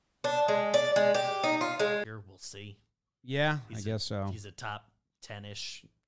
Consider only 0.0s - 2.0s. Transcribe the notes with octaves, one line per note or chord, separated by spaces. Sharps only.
D4
G#3
D5
G#3
G4
D#4
F4
G#3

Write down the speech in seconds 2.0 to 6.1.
year. We'll see. yeah, I He's guess a, so. He's a top ten ish